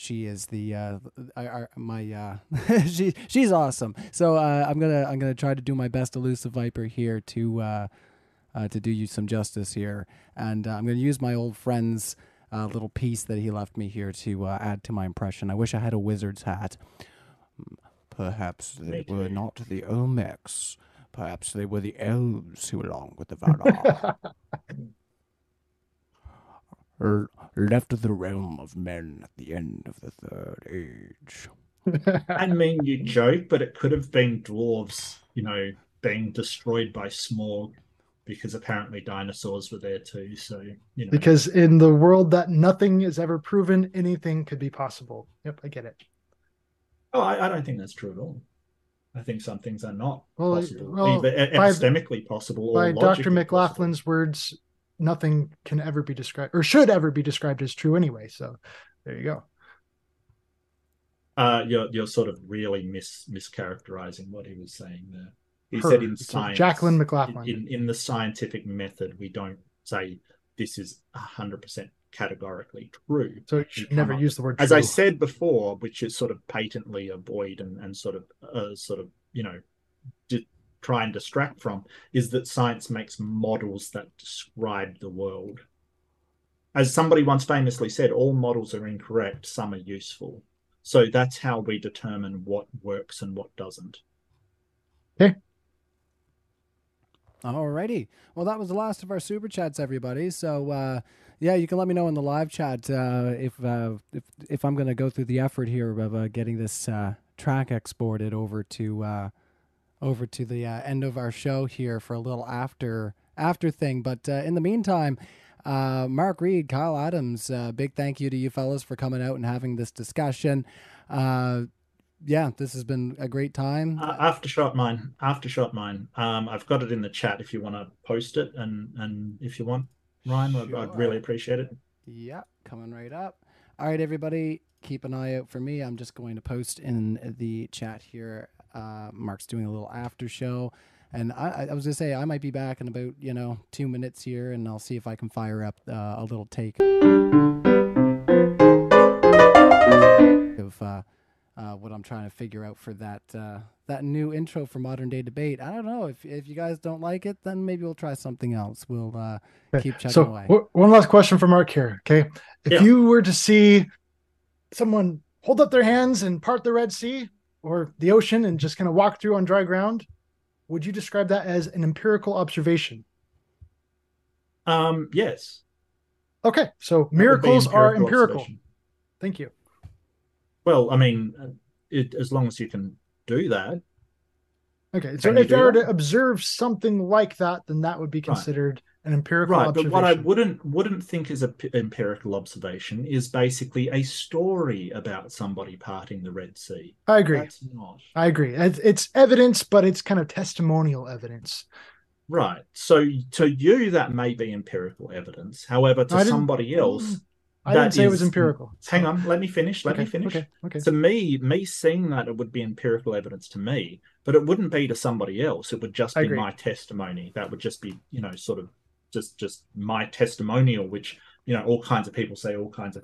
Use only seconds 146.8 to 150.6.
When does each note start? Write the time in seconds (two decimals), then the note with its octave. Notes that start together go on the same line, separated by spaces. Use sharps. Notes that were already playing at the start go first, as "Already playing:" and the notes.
Already playing: G4
147.01 G3 D4
147.32 D3
147.65 G3 B3
147.96 C3
148.28 F3 B3
148.59 D#3 G#4 C5
148.91 G#3 C4 B4 D5
149.23 F3 G#4 C5
149.33 D#5
149.39 B4 D5
149.55 C4 D#4 D5 F5
149.71 F5
149.81 D#5
149.86 B2
149.91 D5
150.01 C5 D#5
150.18 B3 D4